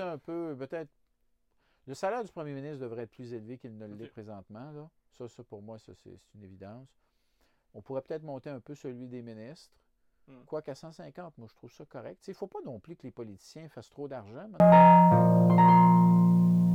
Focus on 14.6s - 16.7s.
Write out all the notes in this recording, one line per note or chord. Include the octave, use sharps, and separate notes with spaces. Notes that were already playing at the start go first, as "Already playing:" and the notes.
Already playing: F3 D#5 G#5
A#5
A#2 F3
C6
A#5
C6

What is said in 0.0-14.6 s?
un peu, peut-être. Le salaire du premier ministre devrait être plus élevé qu'il ne l'est Ok. présentement. Là. Ça, ça, pour moi, ça, c'est c'est une évidence. On pourrait peut-être monter un peu celui des ministres. Hmm. Quoiqu'à 150, moi, je trouve ça correct. Il ne faut pas non plus que les politiciens fassent trop d'argent à un moment